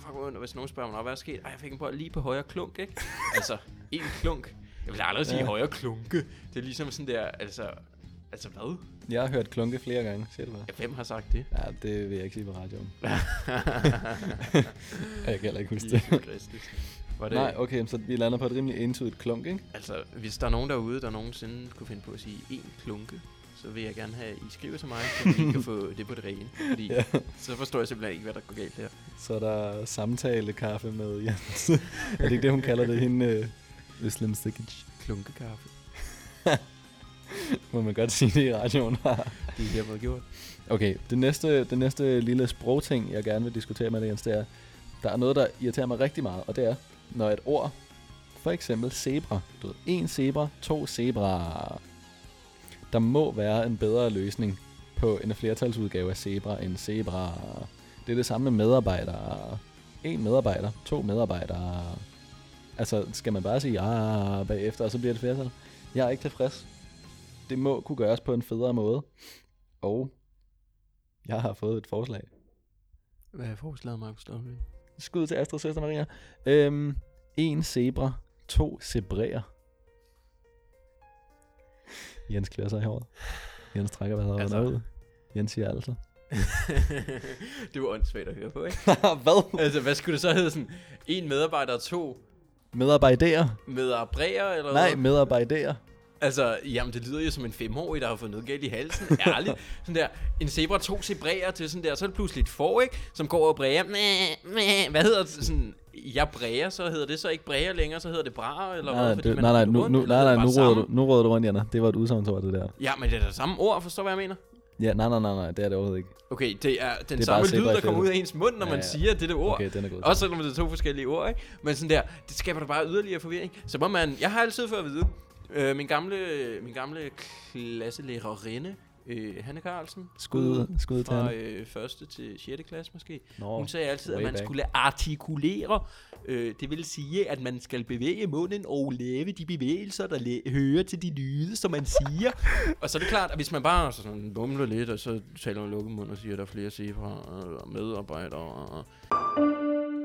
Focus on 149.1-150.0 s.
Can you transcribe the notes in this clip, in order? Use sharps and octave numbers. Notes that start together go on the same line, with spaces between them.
D6
D4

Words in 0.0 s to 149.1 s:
fuck ondt, og hvis nogen spørger mig, "Nå, hvad er sket? Ej, jeg fik en bold lige på højre klunk, ikke? altså, en klunk. Jeg vil aldrig sige Ja. højre klunke. Det er ligesom sådan der, altså, altså hvad? Jeg har hørt klunke flere gange, siger du hvad? Ja, hvem har sagt det? Ja, det vil jeg ikke sige på radioen. jeg kan heller ikke huske det. Var det, Nej, okay, så vi lander på et rimelig entydigt klunk, ikke? Altså, hvis der er nogen derude, der nogensinde kunne finde på at sige en klunke, så vil jeg gerne have, at I skriver til mig, så vi kan få det på det rene. Fordi Ja. så forstår jeg simpelthen ikke, hvad der går galt her. Så er der samtale-kaffe med Jens. er det ikke det, hun kalder det, hende uh, Øslem Sikic? Klunkekaffe. Må man godt sige det i radioen. Det er hermed gjort. okay, det næste, det næste lille sprogting, jeg gerne vil diskutere med dig, Jens, det er, der er noget, der irriterer mig rigtig meget, og det er, når et ord, for eksempel zebra, du ved, en zebra, to zebra, der må være en bedre løsning på en flertalsudgave af zebra end zebra. Det er det samme med medarbejdere. En medarbejder, to medarbejdere. Altså, skal man bare sige ah bagefter, og så bliver det flertal? Jeg er ikke tilfreds. Det må kunne gøres på en federe måde. Og jeg har fået et forslag. Hvad er forslaget, Markus W? Skud til Astrid Søster Maria. Øhm, en zebra, to zebræer. Jens klør sig i håret. Jens trækker hvad Altså. altså. ud. Jens siger altså. det var åndssvagt at høre på, ikke? hvad? Altså, hvad skulle det så hedde? Sådan, en medarbejder og to Medarbejder. medarbejdere, eller Nej, hvad? Altså, jamen, det lyder jo som en femårig, der har fået noget galt i halsen. Ærligt. Sådan der, en zebra, to zebræer til sådan der, så er det pludselig et får, ikke? Som går og bræger. Hvad hedder det? Sådan, jeg bræger, så hedder det så ikke bræger længere, så hedder det brager, eller Nej, hvad? Fordi man nej, nej, nu, nu, nej, nej, det nu, råder du, nu råder du rundt, Janne. Det var et udsagnsord, det der. Ja, men det er det samme ord, forstår hvad jeg mener? Ja, nej, nej, nej, nej, det er det overhovedet ikke. Okay, det er den Det er samme lyd, der kommer ud af ens mund, når Ja, man siger dette ord. Okay, den er god. Også selvom det er to forskellige ord, ikke? Men sådan der, det skaber da bare yderligere forvirring. Så må man, jeg har altid fået at vide, øh, min gamle, min gamle klasselærerinde, øh, Hanne Carlsen, Skud, skud til fra øh, første til 6. klasse måske. Nå, Hun sagde altid, at man back. skulle artikulere. Øh, det vil sige, at man skal bevæge munden og lave de bevægelser, der læ- hører til de lyde, som man siger. og så er det klart, at hvis man bare så sådan bumler lidt, og så taler man lukket mund og siger, at der er flere zebra og medarbejdere. Og,